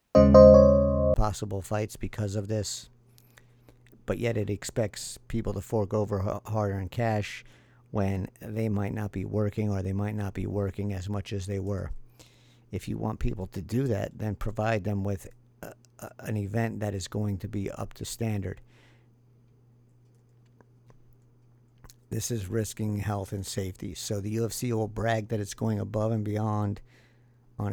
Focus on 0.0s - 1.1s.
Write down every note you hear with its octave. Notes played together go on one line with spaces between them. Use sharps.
D#2 C#3 G#3 C#4 C5 D#5
C5 D#5
C#5